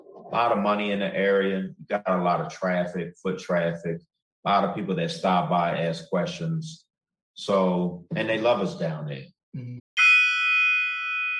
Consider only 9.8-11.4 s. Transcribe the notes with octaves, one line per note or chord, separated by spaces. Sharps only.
E6 F#6 B6 C7 D#7 G7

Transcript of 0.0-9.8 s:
A lot of money in the area. You got a lot of traffic, foot traffic. A lot of people that stop by, ask questions. So, and they love us down there Mhm.